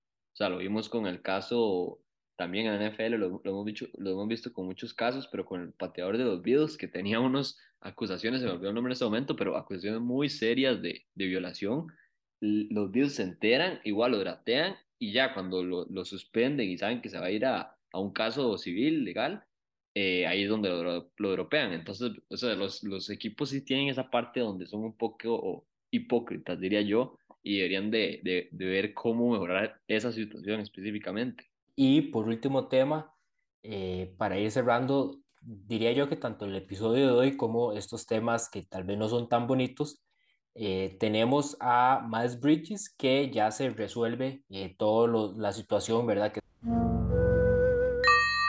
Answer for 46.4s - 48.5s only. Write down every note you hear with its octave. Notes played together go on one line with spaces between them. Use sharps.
C2 F2 A2 A#3
B4
D6 A#6